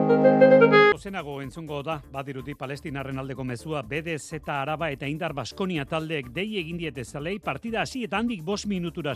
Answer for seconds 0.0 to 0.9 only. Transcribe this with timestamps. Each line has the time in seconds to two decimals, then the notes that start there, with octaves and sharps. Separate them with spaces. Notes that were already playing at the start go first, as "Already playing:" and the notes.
Already playing: D#3 G#3 C4
0.10 A#4
0.24 C5
0.40 C5
0.50 C5
0.61 A#4
0.72 G#4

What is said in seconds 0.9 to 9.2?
ozenago entzungo da, badiruti palestinarren aldeko mezua, BDZ Araba eta Indar Baskonia taldeek dei egin diete zalei, partida hasi eta handik bost minutura